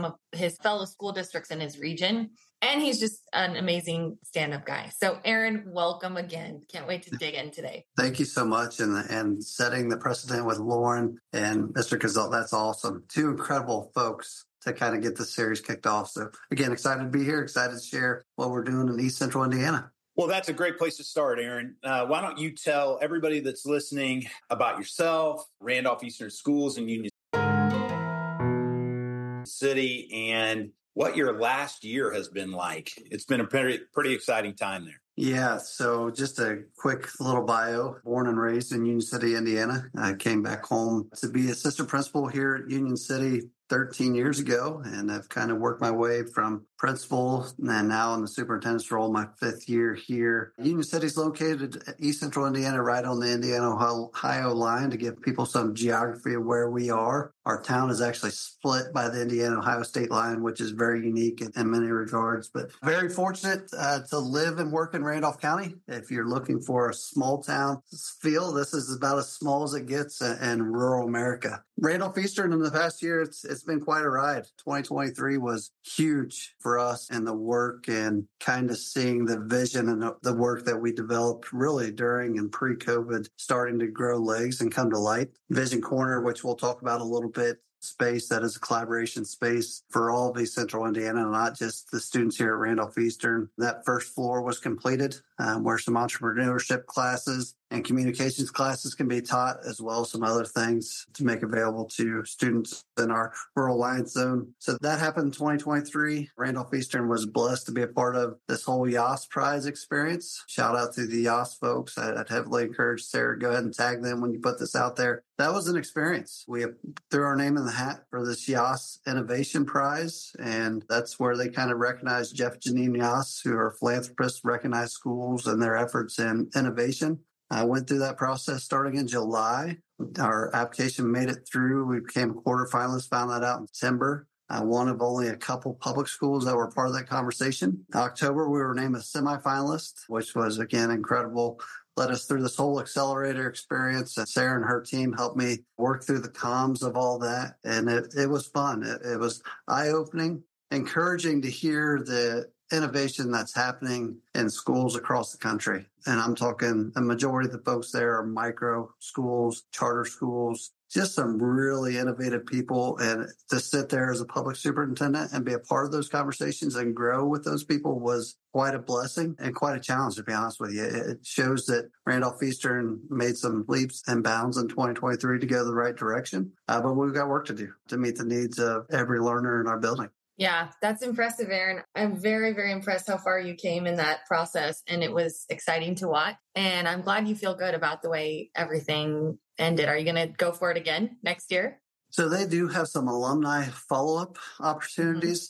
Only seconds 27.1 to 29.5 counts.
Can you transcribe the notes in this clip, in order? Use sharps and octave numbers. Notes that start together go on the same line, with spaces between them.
G#2 D3 G#3 A#4
B3 C5
E3
B2